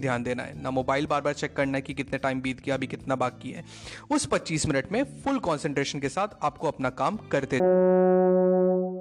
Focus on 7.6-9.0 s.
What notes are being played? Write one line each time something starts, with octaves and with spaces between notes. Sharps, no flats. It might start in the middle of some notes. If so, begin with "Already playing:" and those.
Already playing: F#3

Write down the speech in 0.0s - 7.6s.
ध्यान देना है, ना मोबाइल बार बार चेक करना है कि कितने टाइम बीत गया, अभी कितना बाकी है। उस 25 मिनट में फुल कॉन्सेंट्रेशन के साथ आपको अपना काम करते